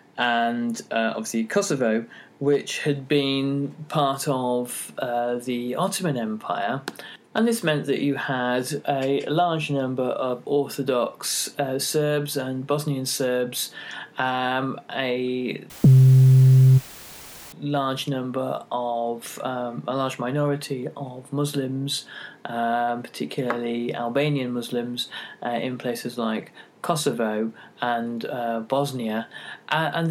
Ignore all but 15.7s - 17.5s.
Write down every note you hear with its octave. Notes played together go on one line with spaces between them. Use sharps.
C3